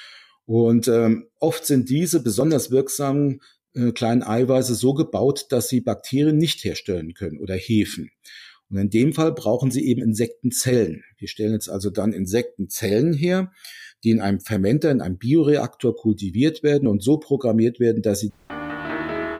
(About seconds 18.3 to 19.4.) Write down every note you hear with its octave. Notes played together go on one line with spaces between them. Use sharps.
D#2 D4
D#2
E4
D#2 D#4
G#3 E4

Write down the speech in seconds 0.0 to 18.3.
Und ähm, oft sind diese besonders wirksamen äh, kleinen Eiweiße so gebaut, dass sie Bakterien nicht herstellen können oder Hefen. Und in dem Fall brauchen sie eben Insektenzellen. Wir stellen jetzt also dann Insektenzellen her, die in einem Fermenter, in einem Bioreaktor kultiviert werden und so programmiert werden, dass sie